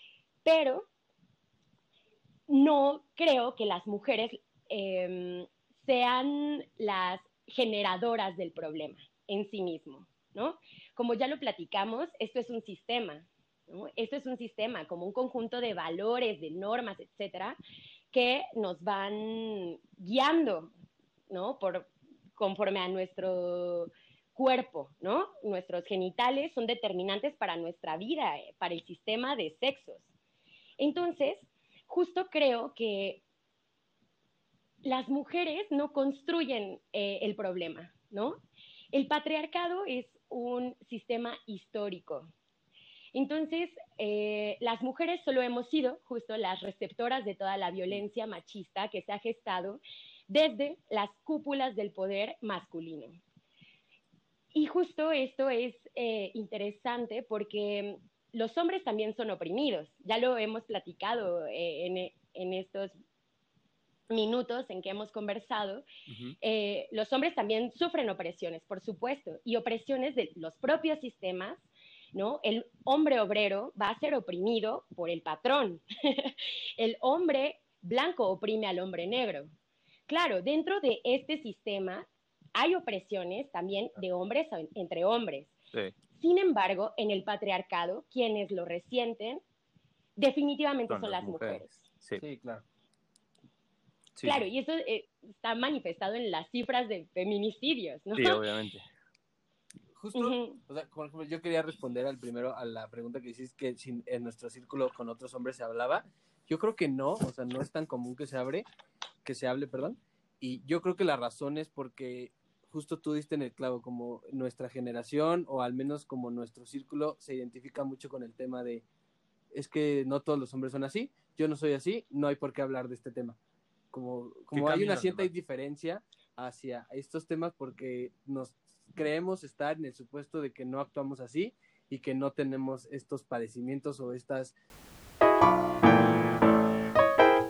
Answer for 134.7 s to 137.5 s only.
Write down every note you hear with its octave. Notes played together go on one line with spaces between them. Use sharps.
E4 F#4 G#4 D#5 E5
B1 F4 B5 C#6 D6
G#1 A#2 E3 A3 F4 G5
A1 A3 D5
C#5 D#5
E4 G#4 A#4 C5 E5 G5